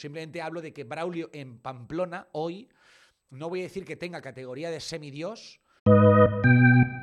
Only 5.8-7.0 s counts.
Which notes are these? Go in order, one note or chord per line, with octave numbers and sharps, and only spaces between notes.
G#2 B4 D#5
B2 G5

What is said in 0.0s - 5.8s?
Simplemente hablo de que Braulio en Pamplona hoy, no voy a decir que tenga categoría de semidios,